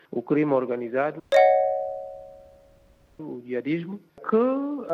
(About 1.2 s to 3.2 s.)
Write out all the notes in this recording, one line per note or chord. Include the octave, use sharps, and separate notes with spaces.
C#5 D#5 F#5